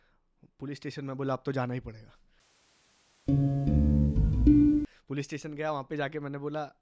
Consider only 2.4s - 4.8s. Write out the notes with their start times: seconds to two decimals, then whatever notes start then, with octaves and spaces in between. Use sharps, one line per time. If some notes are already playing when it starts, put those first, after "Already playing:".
3.28 C#3
3.67 D2
4.16 G#1
4.33 B1
4.47 D4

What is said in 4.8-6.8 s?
पुलिस स्टेशन गया वहाँ पे जाके मैंने बोला